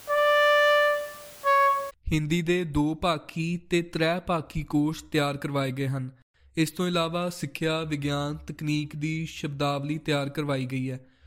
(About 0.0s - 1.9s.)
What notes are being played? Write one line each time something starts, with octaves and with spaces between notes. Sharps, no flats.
D5
C#5